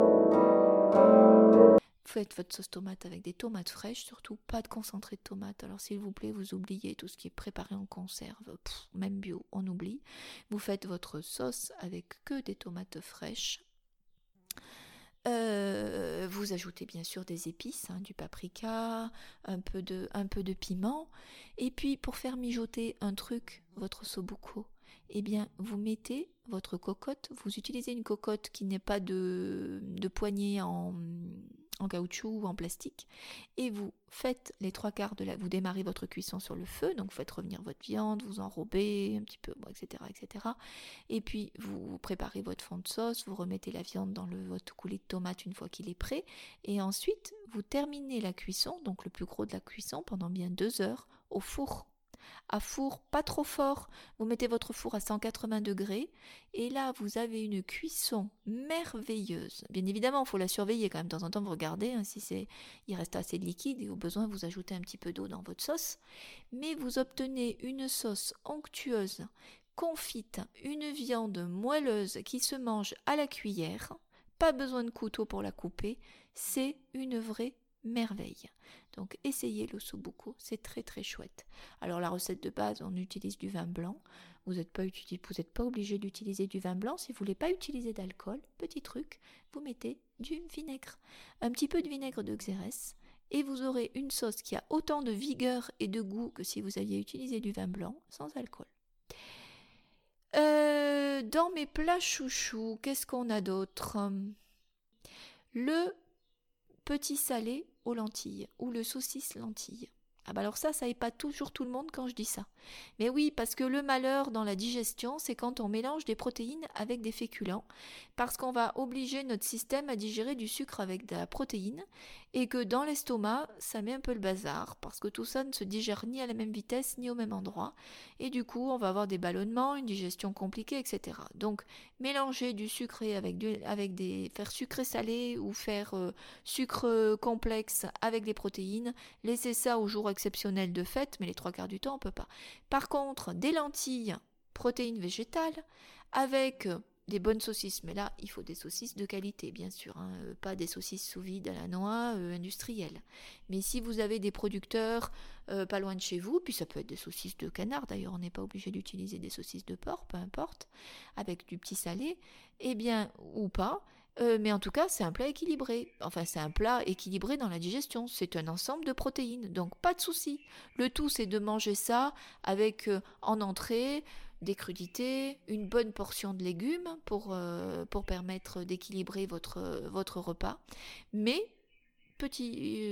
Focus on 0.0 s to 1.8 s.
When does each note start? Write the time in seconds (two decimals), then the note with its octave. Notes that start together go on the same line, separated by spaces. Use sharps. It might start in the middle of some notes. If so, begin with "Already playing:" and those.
Already playing: F#2 B2 E3 G3 A3 C4 D#4
0.31 B2 G3 D#4
0.92 A2 G3 C4
1.53 F#2 D#3 G3 D#4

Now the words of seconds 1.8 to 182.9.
Faites votre sauce tomate avec des tomates fraîches, surtout pas de concentré de tomate. Alors s'il vous plaît, vous oubliez tout ce qui est préparé en conserve, même bio, on oublie. Vous faites votre sauce avec que des tomates fraîches. Euh, vous ajoutez bien sûr des épices, hein, du paprika, un peu, de, piment. Et puis pour faire mijoter un truc, votre sobuco, eh bien vous mettez votre cocotte, vous utilisez une cocotte qui n'est pas de poignée en, en caoutchouc ou en plastique, et vous faites les trois quarts de la... Vous démarrez votre cuisson sur le feu, donc vous faites revenir votre viande, vous enrobez un petit peu, etc., etc. Et puis vous préparez votre fond de sauce, vous remettez la viande dans le, votre coulis de tomate une fois qu'il est prêt, et ensuite vous terminez la cuisson, donc le plus gros de la cuisson, pendant bien deux heures au four à four pas trop fort. Vous mettez votre four à 180 degrés et là vous avez une cuisson merveilleuse. Bien évidemment, il faut la surveiller quand même. De temps en temps, vous regardez hein, si c'est il reste assez de liquide et au besoin vous ajoutez un petit peu d'eau dans votre sauce. Mais vous obtenez une sauce onctueuse, confite, une viande moelleuse qui se mange à la cuillère. Pas besoin de couteau pour la couper. C'est une vraie merveille. Donc essayez l'ossobuco, c'est très très chouette. Alors la recette de base, on utilise du vin blanc. Vous n'êtes pas, pas obligé d'utiliser du vin blanc. Si vous voulez pas utiliser d'alcool, petit truc, vous mettez du vinaigre. Un petit peu de vinaigre de xérès. Et vous aurez une sauce qui a autant de vigueur et de goût que si vous aviez utilisé du vin blanc sans alcool. Euh, dans mes plats chouchous, qu'est-ce qu'on a d'autre? Le petit salé aux lentilles ou le saucisse lentille. Ah bah alors ça, ça n'est pas toujours tout le monde quand je dis ça. Mais oui, parce que le malheur dans la digestion, c'est quand on mélange des protéines avec des féculents, parce qu'on va obliger notre système à digérer du sucre avec de la protéine, et que dans l'estomac, ça met un peu le bazar, parce que tout ça ne se digère ni à la même vitesse, ni au même endroit, et du coup, on va avoir des ballonnements, une digestion compliquée, etc. Donc, mélanger du sucré avec, des... faire sucré salé ou faire euh, sucre complexe avec des protéines, laisser ça au jour exceptionnel de fête, mais les trois quarts du temps, on peut pas. Par contre, des lentilles, protéines végétales, avec euh, des bonnes saucisses, mais là, il faut des saucisses de qualité, bien sûr, hein, euh, pas des saucisses sous vide à la noix euh, industrielles. Mais si vous avez des producteurs pas loin de chez vous, puis ça peut être des saucisses de canard, d'ailleurs, on n'est pas obligé d'utiliser des saucisses de porc, peu importe, avec du petit salé, eh bien, ou pas, euh, mais en tout cas, c'est un plat équilibré. Enfin, c'est un plat équilibré dans la digestion. C'est un ensemble de protéines. Donc, pas de souci. Le tout, c'est de manger ça avec euh, en entrée des crudités, une bonne portion de légumes pour, euh, permettre d'équilibrer votre repas. Mais petit